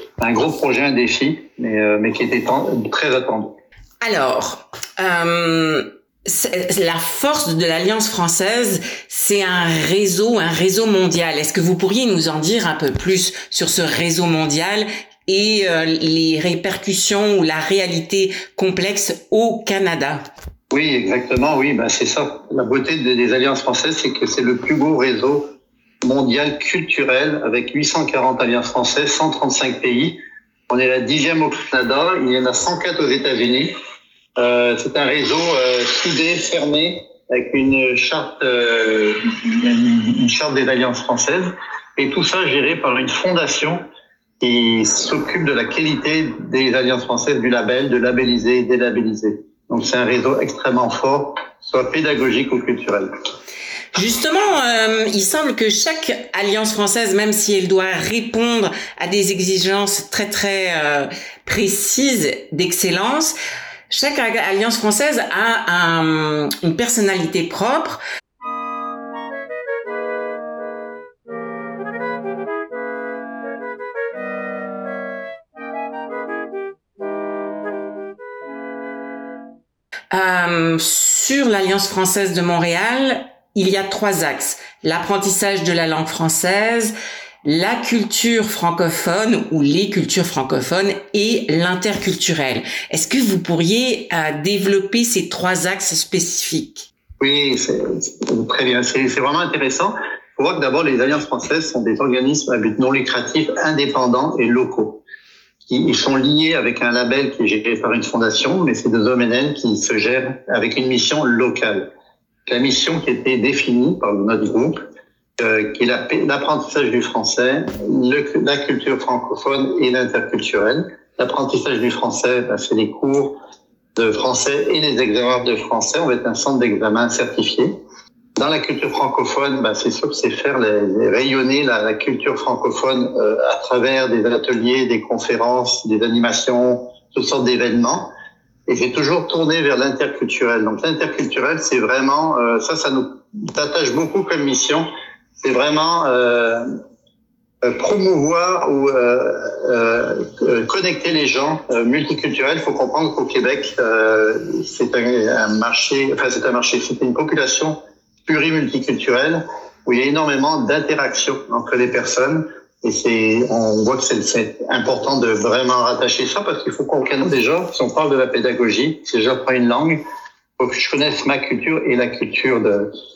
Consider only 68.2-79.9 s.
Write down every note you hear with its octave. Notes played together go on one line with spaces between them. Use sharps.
D#3 A#3 C#4 B5 D#6
A#5 C#6
C#5 E5
B4 D#5
A#4 C#5
D#3 A#3 D#4 G#4 B4
G#4 B4
C#3 E3 A#3 G4 A#4
G4
G#4
A#4
G#4 B4
G4
G4
E4 G#4
E3 A#3 C#4 G#4 B4
A#4 C#5
G#4 B4
G#4 B4
A#4 C#5
D#3 G3 B3 B4 D#5
C#5 E5
D#3 A#3 C#4 D#5 G5
E5 G#5
G5 A#5
G#4 B4
E4 G#4
G4
E3 G#3 D#4 G4
G#4
G4
G4
G#4 B4
E3 A#3 C#4